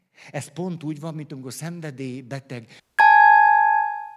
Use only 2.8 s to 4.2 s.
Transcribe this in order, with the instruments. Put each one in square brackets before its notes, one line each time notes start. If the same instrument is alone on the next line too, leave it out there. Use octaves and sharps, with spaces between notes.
[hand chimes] G#5 A5 G#6